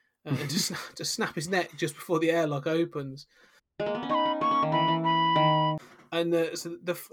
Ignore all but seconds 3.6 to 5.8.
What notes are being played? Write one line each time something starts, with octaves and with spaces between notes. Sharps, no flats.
G#3
A#3
B3
C#4
D#4 C#6
B5
C#4
A#3 C#6
C#4
D#3
E3 B5
E3
B5
D#3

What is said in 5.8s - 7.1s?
And uh, so the,